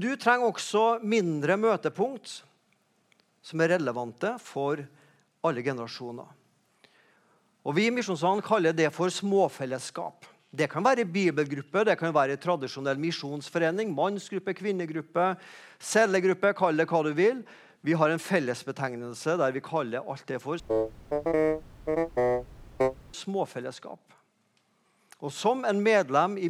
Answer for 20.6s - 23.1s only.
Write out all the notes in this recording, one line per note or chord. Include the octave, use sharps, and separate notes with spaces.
A2
D3
E3
D#3
D#3
E3
B2
C3